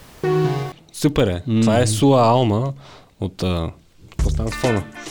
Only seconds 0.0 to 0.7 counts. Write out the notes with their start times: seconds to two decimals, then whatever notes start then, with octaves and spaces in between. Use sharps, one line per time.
0.23 D#3 F#4
0.45 C#3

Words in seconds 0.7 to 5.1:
Супер е. Това е Суа Алма от какво стана с фона?